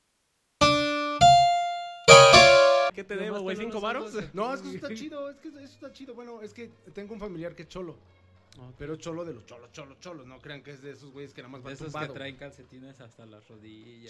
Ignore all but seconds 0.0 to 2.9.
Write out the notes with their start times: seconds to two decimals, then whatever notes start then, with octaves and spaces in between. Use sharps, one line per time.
0.61 D4
1.21 F5
2.08 A#4 C#5 D#5 G5 G#5 B5
2.33 F4 C#5 D5 E5